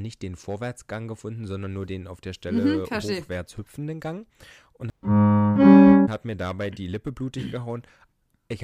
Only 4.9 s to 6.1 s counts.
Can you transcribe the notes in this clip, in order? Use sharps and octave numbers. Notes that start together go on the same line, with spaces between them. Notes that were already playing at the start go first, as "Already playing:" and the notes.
G#2
G3 C#4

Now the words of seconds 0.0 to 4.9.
nicht den Vorwärtsgang gefunden, sondern nur den auf der Stelle Mhm, hochwärts hüpfenden Gang und